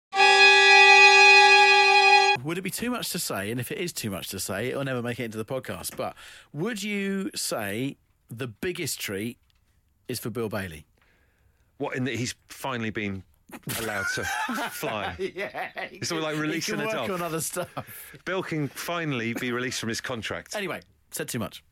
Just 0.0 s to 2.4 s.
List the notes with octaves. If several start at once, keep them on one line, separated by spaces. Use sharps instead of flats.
G4 G#5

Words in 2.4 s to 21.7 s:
Would it be too much to say? And if it is too much to say, it'll never make it into the podcast. But would you say the biggest treat is for Bill Bailey? What in that he's finally been allowed to fly. Yeah, It's sort of like releasing he a can work dog. on other stuff. Bill can finally be released from his contract. Anyway, said too much.